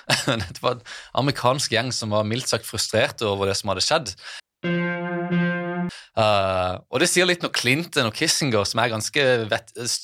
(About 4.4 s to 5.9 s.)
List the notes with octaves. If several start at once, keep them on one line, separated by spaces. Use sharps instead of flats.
F3
F3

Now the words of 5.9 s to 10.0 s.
Uh, og det sier litt når Clinton og Kissinger, som er ganske vet